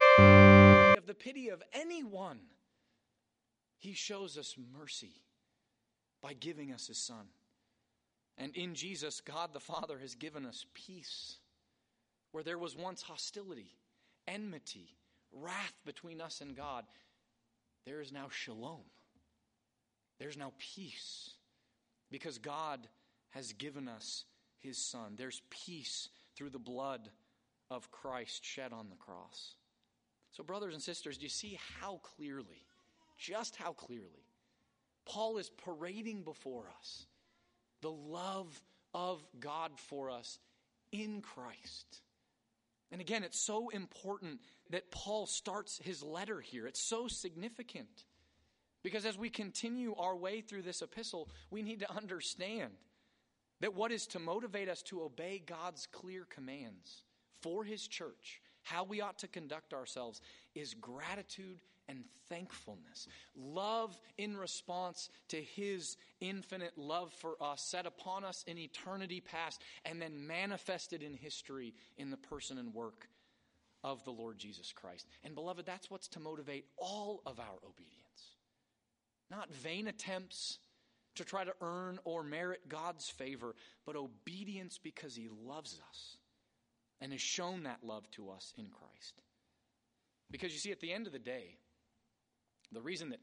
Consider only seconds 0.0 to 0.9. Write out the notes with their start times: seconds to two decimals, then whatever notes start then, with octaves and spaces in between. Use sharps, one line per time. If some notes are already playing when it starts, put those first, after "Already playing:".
Already playing: C5 D5
0.18 G2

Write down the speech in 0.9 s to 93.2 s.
of the pity of anyone, He shows us mercy by giving us His Son. And in Jesus, God the Father has given us peace where there was once hostility, enmity, wrath between us and God, there is now shalom. There's now peace because God has given us his Son. There's peace through the blood of Christ shed on the cross. So, brothers and sisters, do you see how clearly, just how clearly, Paul is parading before us the love of God for us in Christ? And again, it's so important that Paul starts his letter here. It's so significant. Because as we continue our way through this epistle, we need to understand that what is to motivate us to obey God's clear commands for his church, how we ought to conduct ourselves, is gratitude and thankfulness. Love in response to his infinite love for us, set upon us in eternity past, and then manifested in history in the person and work of the Lord Jesus Christ. And beloved, that's what's to motivate all of our obedience. Not vain attempts to try to earn or merit God's favor, but obedience because he loves us and has shown that love to us in Christ. Because you see, at the end of the day, the reason that